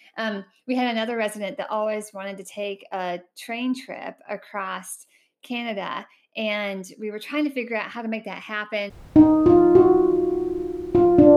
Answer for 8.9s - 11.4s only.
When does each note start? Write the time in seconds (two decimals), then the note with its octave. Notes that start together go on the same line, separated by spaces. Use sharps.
9.16 D#4
9.46 F4
9.75 F#4
10.95 F4
11.18 D4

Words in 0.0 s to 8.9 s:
Um, we had another resident that always wanted to take a train trip across Canada. And we were trying to figure out how to make that happen.